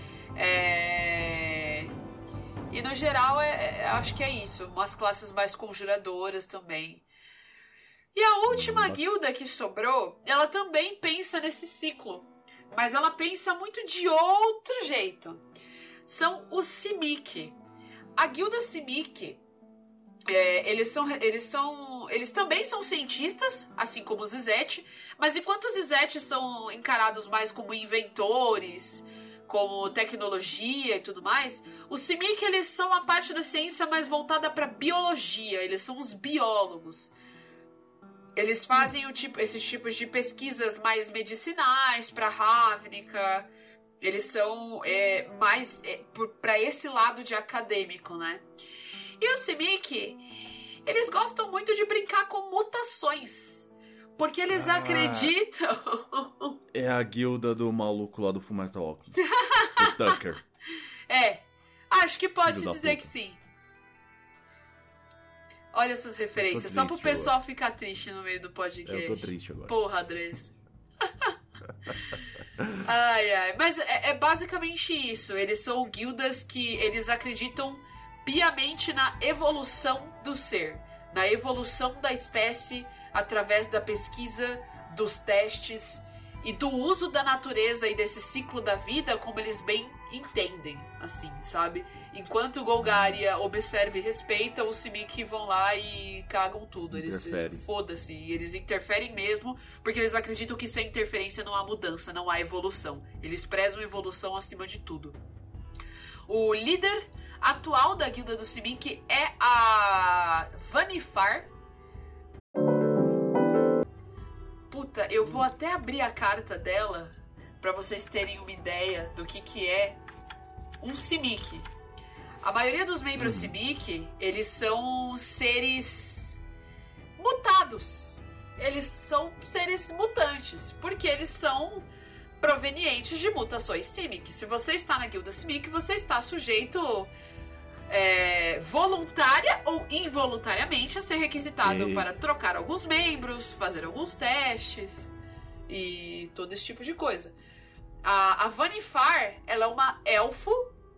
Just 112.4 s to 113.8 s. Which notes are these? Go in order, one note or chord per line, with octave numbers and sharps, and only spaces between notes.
D3 F#3 A3 D4 C5
B4
A4 C5
E3 G3 C4
E3 B3 D4 G4 B4
A4 C5